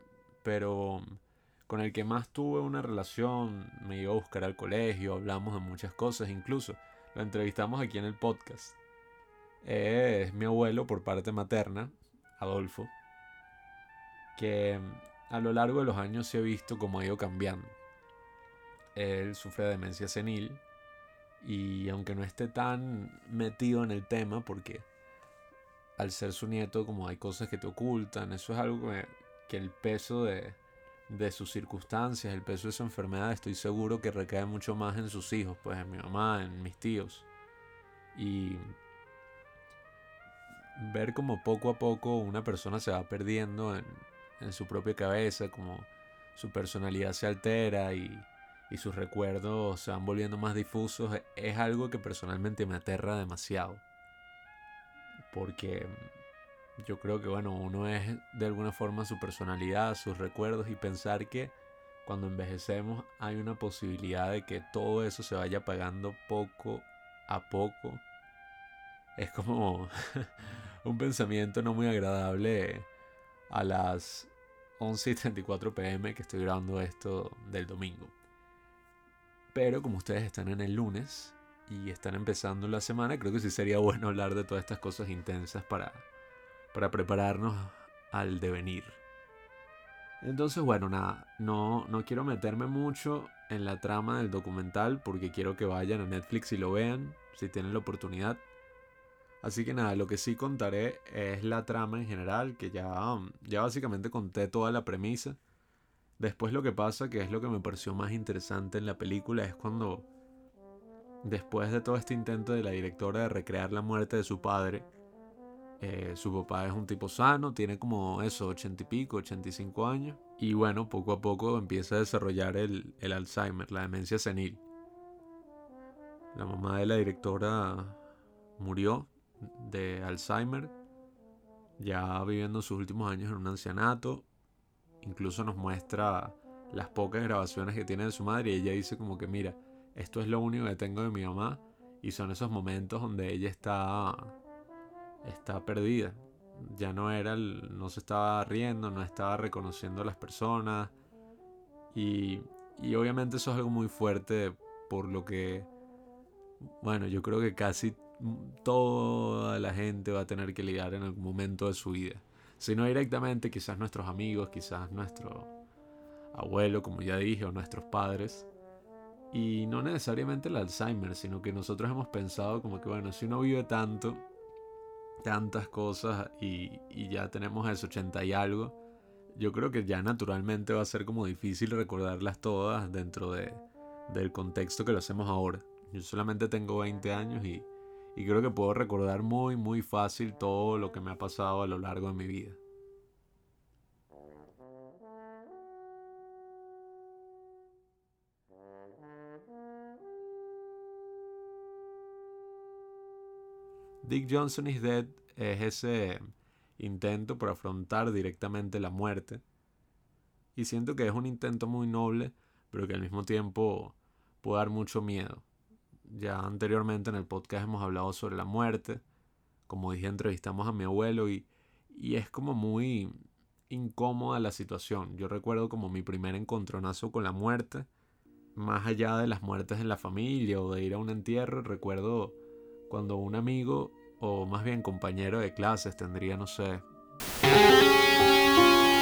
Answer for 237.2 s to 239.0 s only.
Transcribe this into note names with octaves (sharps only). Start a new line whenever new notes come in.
C#3 G4
G#3 G#4
G4
C4 G#4
C#4
G4
F4